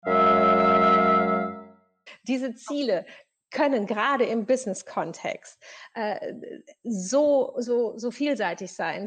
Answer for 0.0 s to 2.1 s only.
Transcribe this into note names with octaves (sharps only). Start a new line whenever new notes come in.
F#2 F#3 G#3 E5 F5 E6